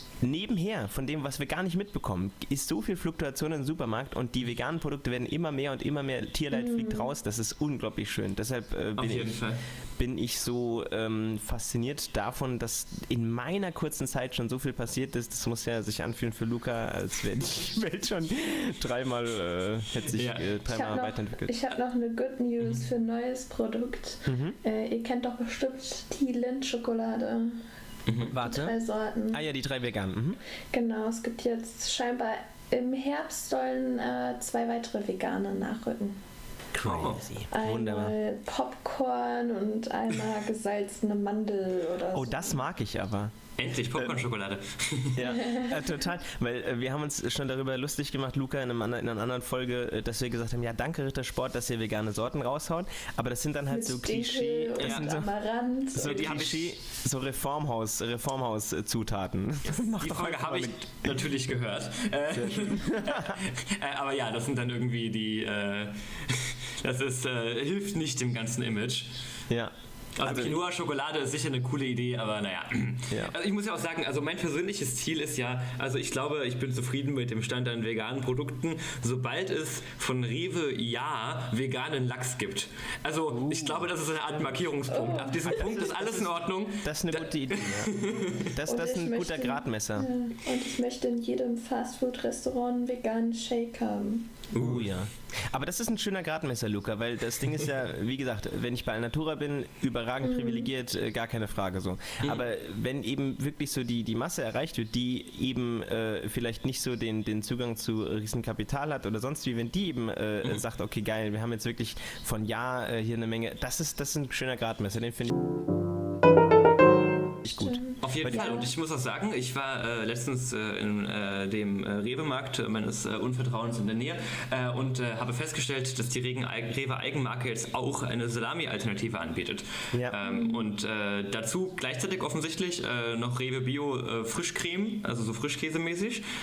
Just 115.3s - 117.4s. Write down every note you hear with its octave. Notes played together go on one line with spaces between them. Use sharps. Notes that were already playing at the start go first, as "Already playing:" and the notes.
Already playing: D2 C3 F3
G2 D3 F3
G2 E3 B4
A#4
A4
A#4
G#2 D#3 F#3 C5